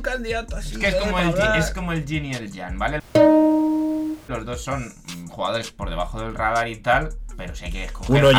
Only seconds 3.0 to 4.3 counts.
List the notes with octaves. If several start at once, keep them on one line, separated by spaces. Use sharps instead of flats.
D#4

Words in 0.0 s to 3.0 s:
un candidato así. Es que es como, el, es como el Jin y el Jan, ¿vale?